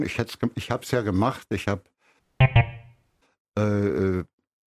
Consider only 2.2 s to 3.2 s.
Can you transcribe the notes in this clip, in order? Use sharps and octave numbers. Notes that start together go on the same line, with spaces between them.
C3
A#2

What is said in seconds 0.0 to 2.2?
Ich, ich habe es ja gemacht. Ich habe